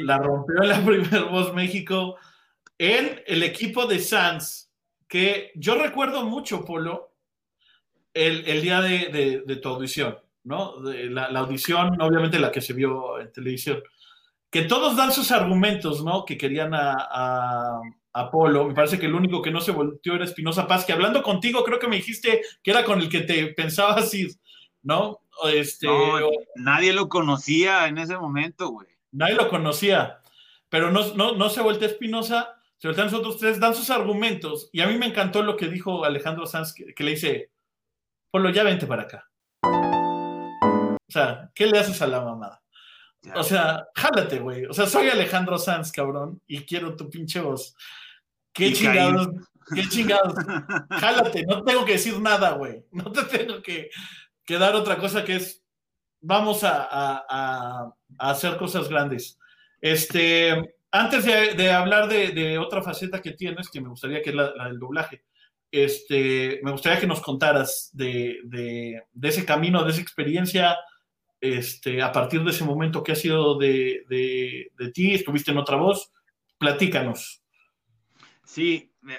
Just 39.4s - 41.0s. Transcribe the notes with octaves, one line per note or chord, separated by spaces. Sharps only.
F3 B3 D4 B5
A5
G#5
A5
A2 G#3 B3 D4 B5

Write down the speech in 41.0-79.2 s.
O sea, ¿qué le haces a la mamada? O sea, jálate, güey. O sea, soy Alejandro Sanz, cabrón, y quiero tu pinche voz. Qué chingados, qué chingados. jálate, no tengo que decir nada, güey. No te tengo que, que dar otra cosa que es vamos a, hacer cosas grandes. Este, antes de, hablar de, otra faceta que tienes, que me gustaría que es la, del doblaje, este, me gustaría que nos contaras de, ese camino, de esa experiencia, este, a partir de ese momento que ha sido de, de ti, estuviste en otra voz, platícanos. Sí,